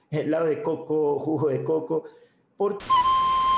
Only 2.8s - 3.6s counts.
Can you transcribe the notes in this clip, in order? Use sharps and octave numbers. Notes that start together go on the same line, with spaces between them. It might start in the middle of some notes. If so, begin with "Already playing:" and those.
C6
B5
C6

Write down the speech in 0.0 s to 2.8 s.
helado de coco, jugo de coco. ¿Por